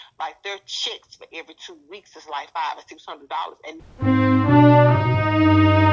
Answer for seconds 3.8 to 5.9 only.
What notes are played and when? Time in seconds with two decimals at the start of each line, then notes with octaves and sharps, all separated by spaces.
4.02 G#2 C4
4.49 B2 D4
4.95 G#2 D#4
5.05 B2
5.14 G#2
5.42 G2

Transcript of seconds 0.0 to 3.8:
Like their checks for every two weeks is like five or six hundred dollars, and